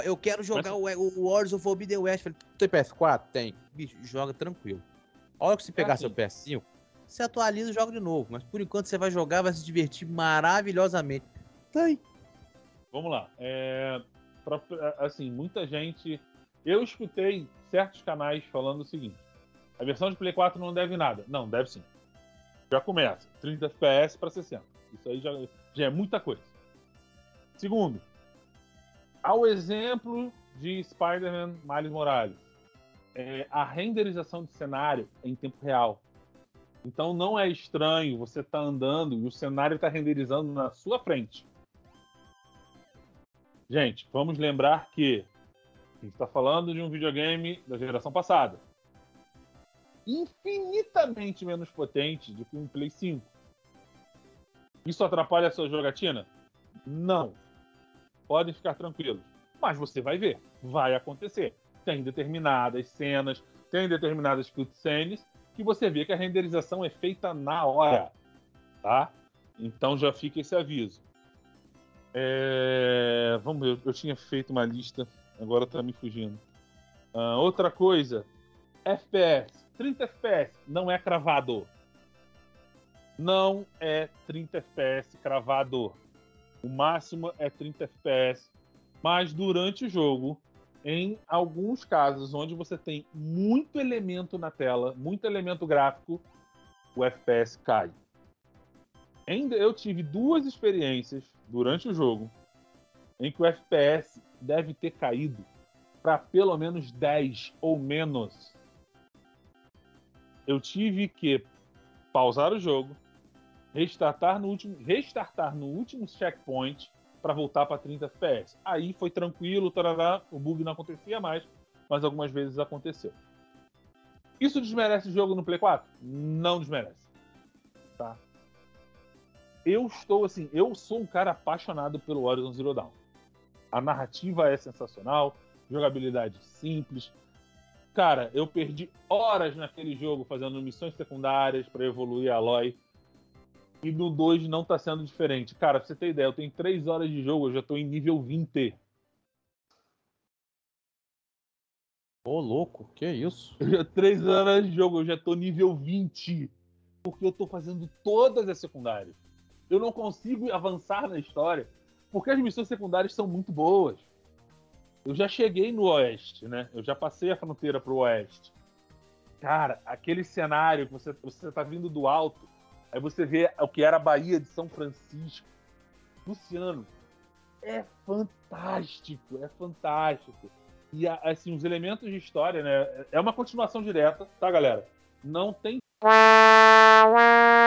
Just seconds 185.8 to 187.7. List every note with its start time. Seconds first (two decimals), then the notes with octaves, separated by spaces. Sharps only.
186.04 A3
187.13 A#3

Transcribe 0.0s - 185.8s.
eu quero jogar o, o Wars of Forbidden West. Falei, tem PS4? Tem. Bicho, joga tranquilo. A hora que você pegar assim. seu PS5, você atualiza e joga de novo. Mas por enquanto você vai jogar, vai se divertir maravilhosamente. Tem. Vamos lá. É, pra- assim, muita gente. Eu escutei certos canais falando o seguinte: a versão de Play 4 não deve nada. Não, deve sim. Já começa. 30 FPS para 60. Isso aí já, já é muita coisa. Segundo, ao exemplo de Spider-Man Miles Morales, é, a renderização de cenário é em tempo real. Então não é estranho você estar andando e o cenário está renderizando na sua frente. Gente, vamos lembrar que a gente está falando de um videogame da geração passada. Infinitamente menos potente do que um Play 5. Isso atrapalha a sua jogatina? Não. Podem ficar tranquilos. Mas você vai ver. Vai acontecer. Tem determinadas cenas, tem determinadas cutscenes que você vê que a renderização é feita na hora. Tá? Então já fica esse aviso. É, Vamos ver, eu tinha feito uma lista, agora tá me fugindo. Ah, outra coisa, FPS. 30 FPS não é cravado. Não é 30 FPS cravado. O máximo é 30 FPS. Mas durante o jogo, em alguns casos onde você tem muito elemento na tela, muito elemento gráfico, o FPS cai. Eu tive duas experiências durante o jogo em que o FPS deve ter caído para pelo menos 10 ou menos. Eu tive que pausar o jogo, restartar no último, restartar no último checkpoint para voltar para 30 FPS. Aí foi tranquilo, tarará, o bug não acontecia mais, mas algumas vezes aconteceu. Isso desmerece o jogo no Play 4? Não desmerece. Tá? eu estou assim, eu sou um cara apaixonado pelo Horizon Zero Dawn. A narrativa é sensacional, jogabilidade simples. Cara, eu perdi horas naquele jogo fazendo missões secundárias para evoluir a Aloy. E no 2 não tá sendo diferente. Cara, pra você ter ideia, eu tenho 3 horas de jogo, eu já tô em nível 20. Ô, louco, que isso? Eu já 3 horas de jogo, eu já tô nível 20. Porque eu tô fazendo todas as secundárias. Eu não consigo avançar na história porque as missões secundárias são muito boas. Eu já cheguei no oeste, né? Eu já passei a fronteira pro oeste. Cara, aquele cenário que você, você tá vindo do alto, aí você vê o que era a Bahia de São Francisco. Luciano, é fantástico, é fantástico. E assim, os elementos de história, né? É uma continuação direta, tá, galera? Não tem